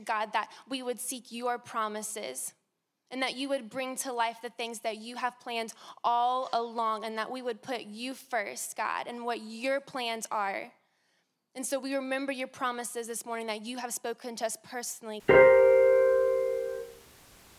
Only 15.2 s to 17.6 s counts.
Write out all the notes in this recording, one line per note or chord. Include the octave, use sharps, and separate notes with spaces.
G4 A#4 C5